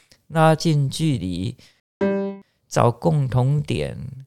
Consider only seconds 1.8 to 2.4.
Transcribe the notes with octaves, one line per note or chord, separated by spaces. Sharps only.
G3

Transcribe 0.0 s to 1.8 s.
拉近距离、